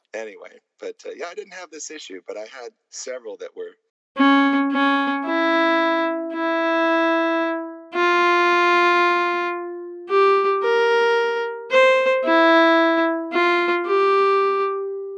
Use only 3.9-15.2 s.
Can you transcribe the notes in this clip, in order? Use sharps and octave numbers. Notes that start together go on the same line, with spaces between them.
C#4
C#4
E4
E4
F4
G4
A#4
C5
E4
F4
G4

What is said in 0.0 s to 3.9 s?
Anyway, but uh, yeah, I didn't have this issue, but I had several that were